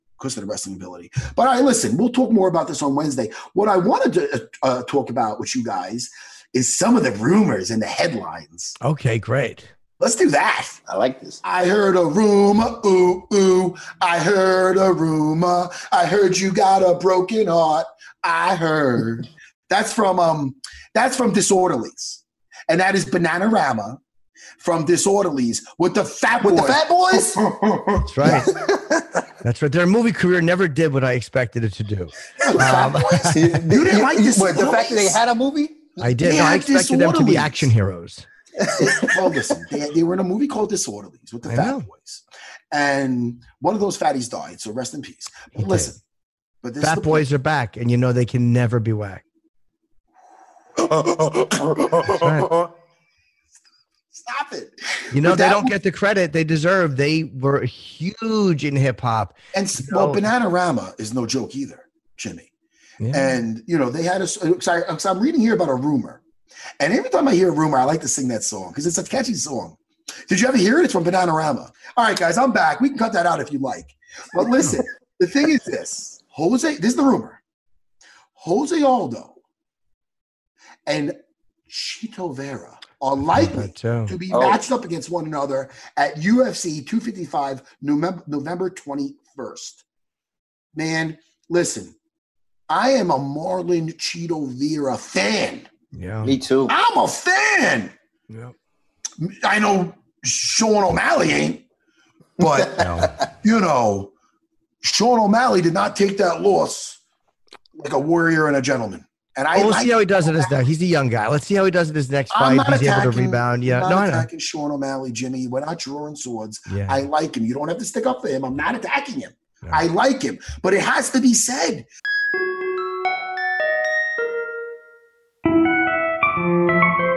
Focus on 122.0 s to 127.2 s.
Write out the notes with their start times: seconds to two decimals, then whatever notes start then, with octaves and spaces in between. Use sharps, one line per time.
122.05 G#6
122.34 F#4
122.61 F#4
122.78 E6
123.05 F#5
123.37 A6
123.60 D#5
123.85 A#6
124.18 A#4
125.46 E4
125.65 F#5
125.87 E5
126.23 D6
126.37 F3
126.69 E5
126.82 C#6
126.99 C5